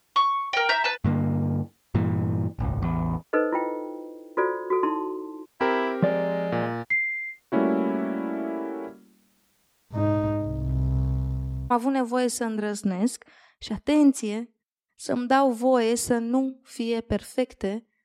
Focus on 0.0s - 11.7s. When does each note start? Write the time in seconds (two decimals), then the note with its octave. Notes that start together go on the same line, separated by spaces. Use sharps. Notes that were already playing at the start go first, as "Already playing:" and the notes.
0.16 C#6
0.53 A#4 G5
0.69 E5 A#5 G6
0.84 B4 A5
1.04 G2 D3 A#3
1.95 G2 A#2 E3
2.59 D#1 G#1 C#2
2.82 A1 E2
3.33 D#4 A4 B4 C5 D#5
3.53 E4 F4 G5
4.37 F4 F#4 A4 C5 D5
4.70 F#4 A4
4.83 D#4 E4 A5 C6
5.61 C4 E4 G4 A#4
6.02 F3 G#3 D5
6.52 A#2
6.90 C7
7.52 G3 A3 A#3 C#4 E4 F#4
9.92 G#2 D#4
10.44 C2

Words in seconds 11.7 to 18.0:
avut nevoie să îndrăznesc și atenție, să-mi dau voie să nu fie perfecte